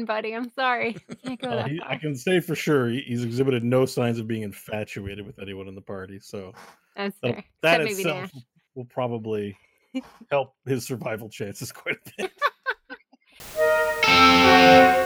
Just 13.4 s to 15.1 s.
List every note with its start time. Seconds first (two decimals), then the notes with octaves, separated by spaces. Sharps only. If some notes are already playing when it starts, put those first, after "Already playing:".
13.57 A#4 D#5
14.04 C4 A4 E6
14.44 F#4 C5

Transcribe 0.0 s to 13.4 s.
buddy. I'm sorry. Can't go Uh, that he. I can say for sure he, he's exhibited no signs of being infatuated with anyone in the party. So That's that, fair. that Except itself Nash. will probably help his survival chances quite a bit.